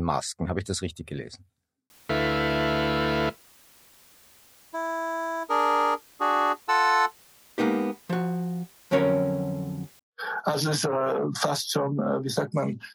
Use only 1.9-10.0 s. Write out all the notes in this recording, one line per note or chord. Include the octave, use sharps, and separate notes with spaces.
D2 A3 E4 B4 F5
E4
D4 G#4 A#4
D4 F#4 G#4
F4 A4 F#5 A5 E6
G#3 A#3 B3 D#4 G4
F3 F#4
F2 D3 F#3 C#4 A#4 C#5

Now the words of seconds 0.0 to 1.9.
Masken. Habe ich das richtig gelesen?